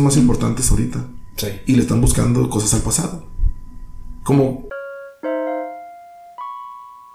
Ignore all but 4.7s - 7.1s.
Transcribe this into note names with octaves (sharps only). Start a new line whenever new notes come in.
C#5 F6
D#4 C5 E5
F5
B5 C#6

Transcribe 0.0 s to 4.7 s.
más importantes ahorita Sí. y le están buscando cosas al pasado. Como